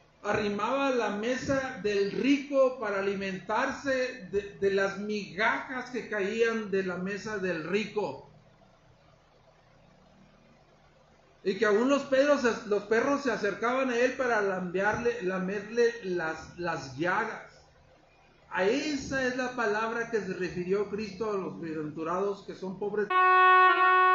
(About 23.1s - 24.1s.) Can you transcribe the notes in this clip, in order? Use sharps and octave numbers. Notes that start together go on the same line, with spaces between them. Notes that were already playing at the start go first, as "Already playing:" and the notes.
Already playing: F#4
F4
F#4